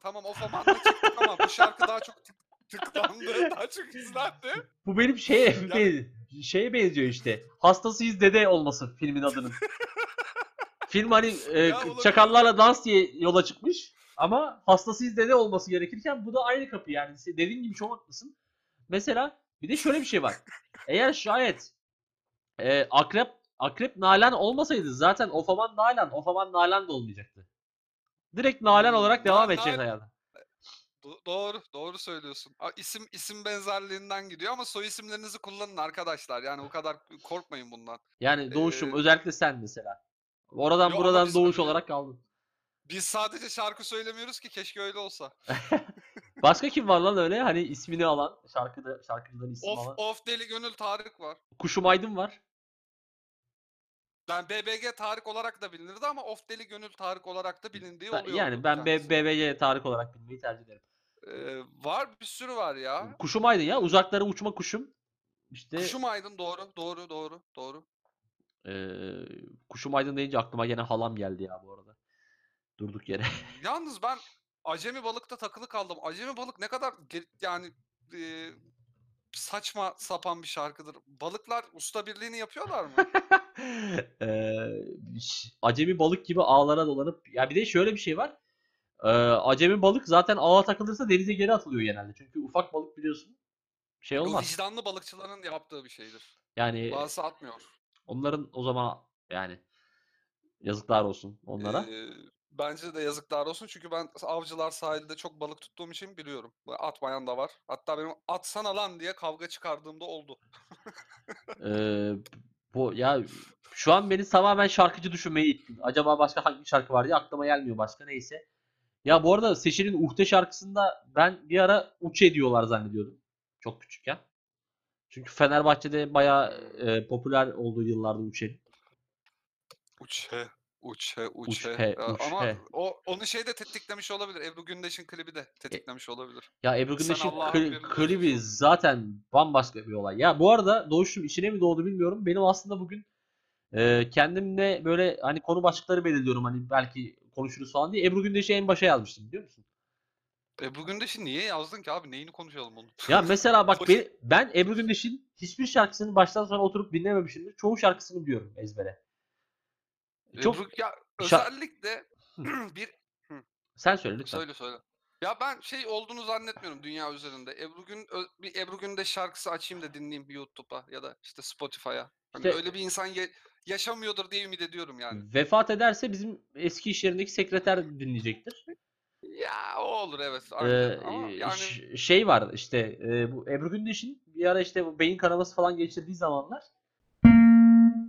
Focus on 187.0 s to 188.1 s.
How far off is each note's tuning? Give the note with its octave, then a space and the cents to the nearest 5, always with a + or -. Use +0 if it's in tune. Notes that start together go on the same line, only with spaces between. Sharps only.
A#3 -25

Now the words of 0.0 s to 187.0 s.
Tamam o famanla çıktık ama bu şarkı daha çok tık, tıklandı, daha çok izlendi. bu benim şeye be- şeye benziyor işte. Hastasıyız dede olması filmin adının. Film hani e, Ya çakallarla dans diye yola çıkmış ama hastasıyız dede olması gerekirken bu da aynı kapı yani. Dediğin gibi çok haklısın. Mesela bir de şöyle bir şey var. Eğer şayet e, akrep akrep Nalan olmasaydı zaten Ofaman Nalan, Ofaman Nalan da olmayacaktı. Direkt Nalan Hmm, olarak devam Na- edecek Nalan- hayata. Do- doğru, doğru söylüyorsun. İsim isim benzerliğinden gidiyor ama soy isimlerinizi kullanın arkadaşlar. Yani o kadar korkmayın bundan. Yani Doğuş'um Ee, özellikle sen mesela. Oradan Yo, buradan Doğuş hani- olarak kaldın. Biz sadece şarkı söylemiyoruz ki keşke öyle olsa. Başka kim var lan öyle? Hani ismini alan, şarkıda şarkıcıdan isim Of alan. of deli gönül Tarık var. Kuşum Aydın var. Ben BBG Tarık olarak da bilinirdi ama of deli gönül Tarık olarak da bilindiği Ben- oluyor. yani ben B- BBG Tarık olarak bilmeyi tercih ederim. var bir sürü var ya. Kuşum Aydın ya. Uzaklara uçma kuşum. İşte Kuşum Aydın doğru, doğru, doğru, doğru. eee, Kuşum Aydın deyince aklıma gene halam geldi ya bu arada. Durduk yere. Yalnız ben acemi balıkta takılı kaldım. Acemi balık ne kadar ge- yani e, saçma sapan bir şarkıdır. Balıklar usta birliğini yapıyorlar mı? Eee, ş- acemi balık gibi ağlara dolanıp ya bir de şöyle bir şey var. Eee, acemi balık zaten ağa takılırsa denize geri atılıyor genelde. Çünkü ufak balık biliyorsun şey Bu olmaz. vicdanlı balıkçıların yaptığı bir şeydir. Yani Bazısı atmıyor. onların o zaman yani yazıklar olsun onlara. Ee, bence de yazıklar olsun çünkü ben avcılar sahilde çok balık tuttuğum için biliyorum. Atmayan da var. Hatta benim atsana lan diye kavga çıkardığımda oldu. Ee, Bu ya şu an beni tamamen şarkıcı düşünmeye ittin. Acaba başka hangi şarkı var diye aklıma gelmiyor başka neyse. Ya bu arada Seçil'in Uhte şarkısında ben bir ara Uçe diyorlar zannediyordum. Çok küçükken. Çünkü Fenerbahçe'de bayağı e, popüler olduğu yıllarda. Uçe, uçe, Uçhe, Ya Ama uçhe. o onu şey de tetiklemiş olabilir. Ebru Gündeş'in klibi de tetiklemiş olabilir. Ya Ebru Gündeş'in kli- klibi zaten bambaşka bir olay. Ya bu arada Doğuş'um içine mi doğdu bilmiyorum. Benim aslında bugün e, kendimle böyle hani konu başlıkları belirliyorum. Hani belki konuşuruz falan diye. Ebru Gündeş'i en başa yazmıştım biliyor musun? Ebru Gündeş'i niye yazdın ki abi? Neyini konuşalım onu? Ya mesela bak ben, ben Ebru Gündeş'in hiçbir şarkısını baştan sona oturup dinlememişimdir. Çoğu şarkısını biliyorum ezbere. Çok Ebru, ya özellikle bir sen söyle lütfen. söyle söyle. Ya ben şey olduğunu zannetmiyorum dünya üzerinde. Ebru Gün bir Ebru Gündeş şarkısı açayım da dinleyeyim bir YouTube'a ya da işte Spotify'a. Hani İşte- öyle bir insan ya- yaşamıyordur diye ümit ediyorum yani. Vefat ederse bizim eski iş yerindeki sekreter dinleyecektir. Ya o olur evet. Ee. Ama e, yani şey var işte e, bu Ebru Gündeş'in bir ara işte bu beyin kanaması falan geçirdiği zamanlar